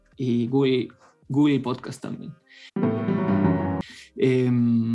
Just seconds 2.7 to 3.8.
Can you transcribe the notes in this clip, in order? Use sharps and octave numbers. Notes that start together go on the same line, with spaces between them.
G3
A2 A3
A3
G3
F#3
G2 G3
F#2 F#3
E3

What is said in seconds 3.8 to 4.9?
Eh,